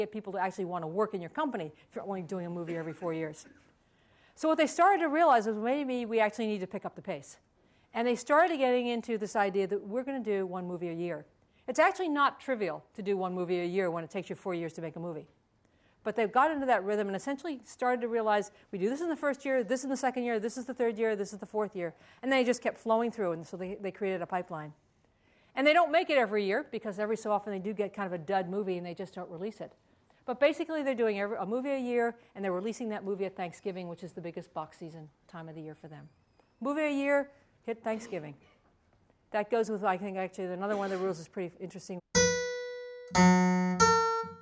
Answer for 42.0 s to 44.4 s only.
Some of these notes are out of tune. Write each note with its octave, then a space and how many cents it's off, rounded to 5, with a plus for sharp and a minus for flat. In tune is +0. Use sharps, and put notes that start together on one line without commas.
B4 -10
F#3 -30
A#4 -45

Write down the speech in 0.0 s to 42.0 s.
get people to actually want to work in your company if you're only doing a movie every four years. So what they started to realize was maybe we actually need to pick up the pace. And they started getting into this idea that we're going to do one movie a year. It's actually not trivial to do one movie a year when it takes you four years to make a movie. But they got into that rhythm and essentially started to realize we do this in the first year, this in the second year, this is the third year, this is the fourth year. And they just kept flowing through, and so they, they created a pipeline. And they don't make it every year because every so often they do get kind of a dud movie and they just don't release it. But basically, they're doing every, a movie a year and they're releasing that movie at Thanksgiving, which is the biggest box season time of the year for them. Movie a year, hit Thanksgiving. That goes with, I think, actually, another one of the rules is pretty interesting